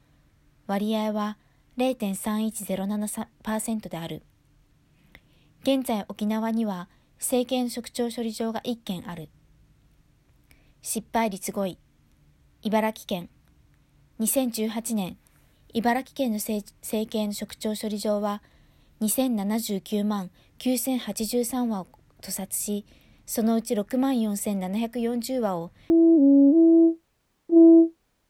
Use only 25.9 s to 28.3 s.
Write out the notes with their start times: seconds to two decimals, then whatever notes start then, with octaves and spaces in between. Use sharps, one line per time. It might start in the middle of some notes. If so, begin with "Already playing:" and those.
Already playing: E4
26.18 C#4
26.52 E4
27.52 E4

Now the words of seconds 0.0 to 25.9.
割合は 0.3107%である。現在沖縄には政権食調処理場が1件ある。失敗率5位。茨城県。2018年、茨城県の政権食調処理場は 2079万9083羽を 屠殺し、そのうち6万4740羽を